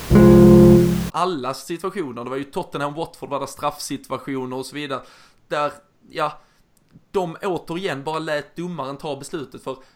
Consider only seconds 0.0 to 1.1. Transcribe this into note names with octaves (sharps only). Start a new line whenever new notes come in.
C2 F3 G#3